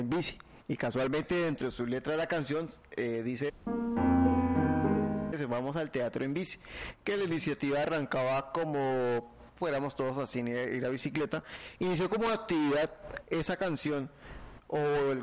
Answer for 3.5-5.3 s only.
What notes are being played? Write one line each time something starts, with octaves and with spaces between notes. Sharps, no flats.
A#3
F2
B3
D#3
G#3